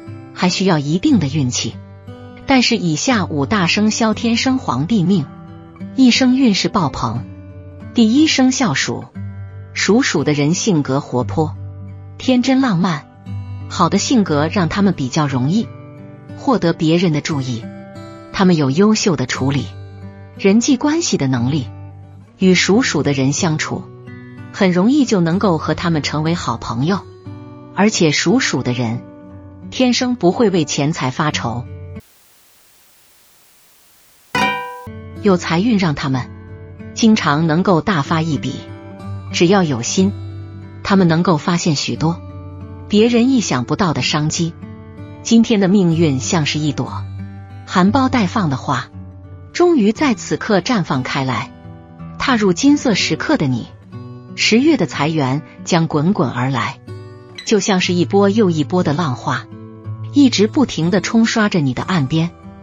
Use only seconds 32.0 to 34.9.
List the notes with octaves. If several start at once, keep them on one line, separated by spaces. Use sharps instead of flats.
B4 G5 A#5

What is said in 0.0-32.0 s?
还需要一定的运气。但是以下五大生肖天生皇帝命，一生运势爆棚。第一生肖属属鼠的人性格活泼、天真浪漫，好的性格让他们比较容易。”获得别人的注意，他们有优秀的处理人际关系的能力。与属鼠的人相处，很容易就能够和他们成为好朋友。而且属鼠的人天生不会为钱财发愁，